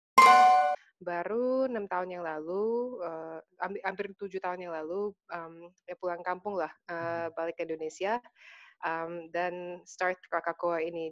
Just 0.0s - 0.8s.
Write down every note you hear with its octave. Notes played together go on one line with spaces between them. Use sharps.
D5 F#5 C6